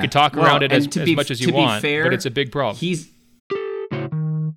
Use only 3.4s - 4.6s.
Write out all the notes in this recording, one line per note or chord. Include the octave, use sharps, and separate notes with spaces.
G4 A4
A2 C#3 E4 F#4 C5 C#5
D#3